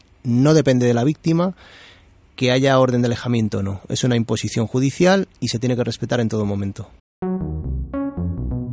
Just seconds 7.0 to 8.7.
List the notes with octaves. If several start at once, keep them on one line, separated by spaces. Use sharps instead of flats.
F#3
D#2
C2
C#4
F2
B1
B2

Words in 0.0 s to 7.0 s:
no depende de la víctima que haya orden de alejamiento o no. Es una imposición judicial y se tiene que respetar en todo momento.